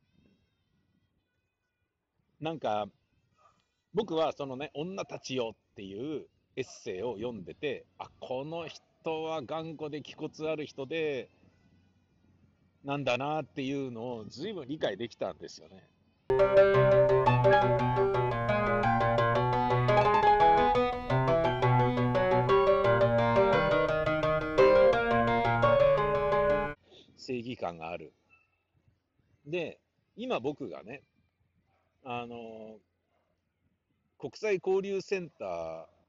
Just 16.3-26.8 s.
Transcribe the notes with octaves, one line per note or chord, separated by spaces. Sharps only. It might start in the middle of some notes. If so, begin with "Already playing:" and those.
Already playing: C3
G3
G3
C3
C3
C3
B2 A5
G3
G#5
B2
B2 G5
G3
B2
A#2
G#3
A#2
A#2 G5
A#2
A#2
B2
B3
B2
G#3
G#5
A5
G#3
A5
G#3 G#5
E3 G#5
B3
B3
B3
C3
E3
B2 G5
B2
B3
B2
F#3
B2
G3 C#5
G3
A#2
A#2
A#3
G3
D#3 B4
D#3
D#3
D#3
D#3
D#3
G3 C5
A#3
A#3
A#2
A#3
A#2
D3 C#5
D3
G#3
D3
G#3
D3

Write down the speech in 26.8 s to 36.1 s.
正義感がある。で、今僕がね、あの、国際交流センター